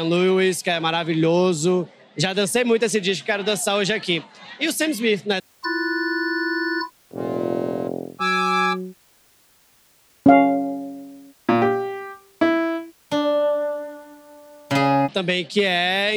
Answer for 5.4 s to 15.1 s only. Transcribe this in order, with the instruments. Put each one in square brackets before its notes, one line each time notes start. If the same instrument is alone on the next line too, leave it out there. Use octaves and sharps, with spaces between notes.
[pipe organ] E4 F4 F#6 A6
[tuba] F1 [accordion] A#2
[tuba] F#3 [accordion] G#5 D6 E6
[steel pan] C#4 F5
[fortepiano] A#2
G4
E4
[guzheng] D4
C#3 G#4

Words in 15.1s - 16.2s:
também, que é,